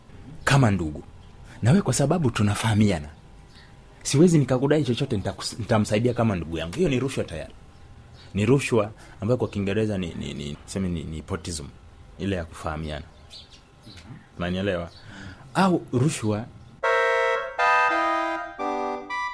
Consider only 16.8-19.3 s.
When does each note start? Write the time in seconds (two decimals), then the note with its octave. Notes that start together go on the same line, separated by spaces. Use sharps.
16.83 A#4 C5 C#5 E5
17.59 B4 D#5 F5 G5 A5
17.91 E4 D#5 F5 G5
18.59 B3 D4 G4 D6
19.10 B5 D6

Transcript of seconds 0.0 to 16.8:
Kama ndugu. Nawe kwa sababu tunafahamiana siwezi nikakudai chochote nitamsaidia kama ndugu yangu. Hiyo ni rushwa tayari. Ni rushwa ambayo kwa kiingereza ni, ni, ni, seme ni, ni potism ile ya kufahamiana. Nanielewa au rushwa